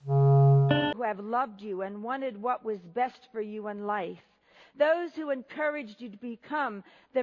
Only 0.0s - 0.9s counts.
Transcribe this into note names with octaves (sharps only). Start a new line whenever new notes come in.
C#3
D4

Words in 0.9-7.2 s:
who have loved you and wanted what was best for you in life. Those who encouraged you to become the